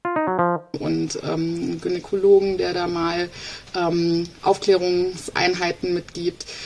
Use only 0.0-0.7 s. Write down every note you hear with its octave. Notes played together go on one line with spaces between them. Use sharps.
F4
D#4
F#3
F3